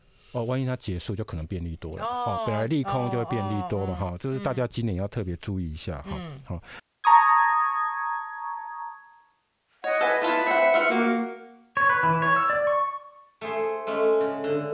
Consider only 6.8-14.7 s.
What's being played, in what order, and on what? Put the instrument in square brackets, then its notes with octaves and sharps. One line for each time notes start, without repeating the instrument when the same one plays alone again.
[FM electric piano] A5 A#5 C#6 D#6 G#6
[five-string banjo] C#5 [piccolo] D#5 [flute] F#5
[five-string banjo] A4 F#5 G#5 [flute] B4
[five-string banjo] B3 E4 F4 [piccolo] A5
[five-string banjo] C4 F#5 [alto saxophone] E5 [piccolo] C#7
[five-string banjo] F4 E5 F#5 [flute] F6
[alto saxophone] A#3 [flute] F#4
[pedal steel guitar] C#5
B4
E3
C#5
E6
D5
C#6
[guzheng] A3 G#4 C5
G#3 A3 C#4
C#3
D3